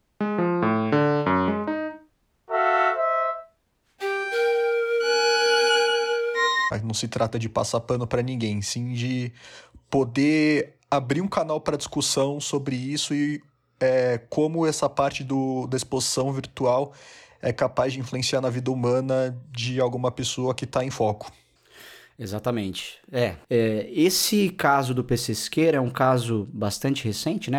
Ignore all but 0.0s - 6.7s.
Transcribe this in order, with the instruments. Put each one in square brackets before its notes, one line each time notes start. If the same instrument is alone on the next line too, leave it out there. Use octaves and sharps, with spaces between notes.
[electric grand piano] G#3
F3
A2
D3
F#2
G#3
D#4
[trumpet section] F#4 A4 E5 F5
C5 D#5 E5
[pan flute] G4 [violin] G5
[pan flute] A#4
[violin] G#5 F#6
C6 A#6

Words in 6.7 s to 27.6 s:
Não se trata de passar pano para ninguém, sim de poder abrir um canal para discussão sobre isso e é, como essa parte do, da exposição virtual é capaz de influenciar na vida humana de alguma pessoa que está em foco. Exatamente. É, é, esse caso do PC Siqueira é um caso bastante recente, né?